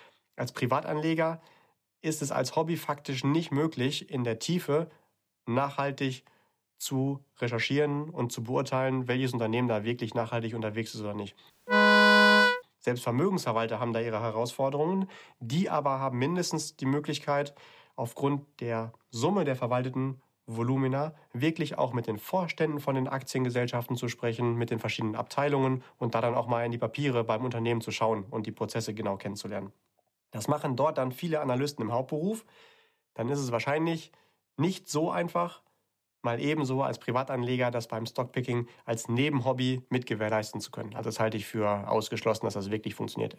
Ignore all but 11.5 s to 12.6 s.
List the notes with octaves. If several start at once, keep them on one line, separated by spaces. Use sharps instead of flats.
G#3 B4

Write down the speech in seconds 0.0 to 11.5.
Als Privatanleger ist es als Hobby faktisch nicht möglich, in der Tiefe nachhaltig zu recherchieren und zu beurteilen, welches Unternehmen da wirklich nachhaltig unterwegs ist oder nicht.